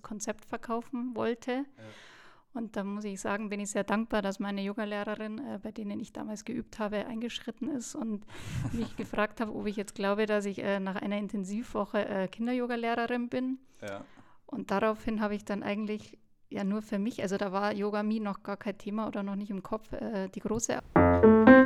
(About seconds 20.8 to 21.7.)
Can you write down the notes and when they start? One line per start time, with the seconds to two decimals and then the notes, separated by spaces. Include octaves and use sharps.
20.96 F2
21.23 A3
21.47 C4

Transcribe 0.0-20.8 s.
Konzept verkaufen wollte. Ja. Und da muss ich sagen, bin ich sehr dankbar, dass meine Yogalehrerin, äh, bei denen ich damals geübt habe, eingeschritten ist und mich gefragt habe, ob ich jetzt glaube, dass ich äh, nach einer Intensivwoche äh, Kinder-Yoga-Lehrerin bin. Ja. Und daraufhin habe ich dann eigentlich ja nur für mich, also da war Yoga Mi noch gar kein Thema oder noch nicht im Kopf, äh, die große